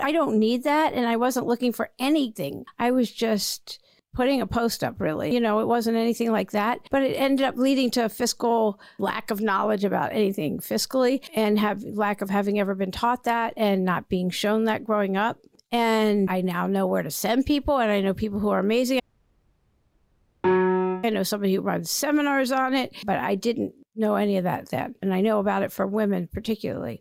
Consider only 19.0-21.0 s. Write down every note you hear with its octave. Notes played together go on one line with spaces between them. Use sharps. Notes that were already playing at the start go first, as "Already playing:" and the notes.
F#3